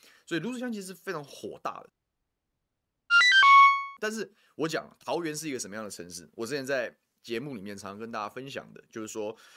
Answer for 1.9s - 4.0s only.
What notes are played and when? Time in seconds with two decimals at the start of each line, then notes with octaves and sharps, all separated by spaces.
3.10 F6
3.21 B6
3.32 G6
3.43 C#6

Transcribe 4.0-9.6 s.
但是我讲桃园是一个什么样的城市？我之前在节目里面常常跟大家分享的，就是说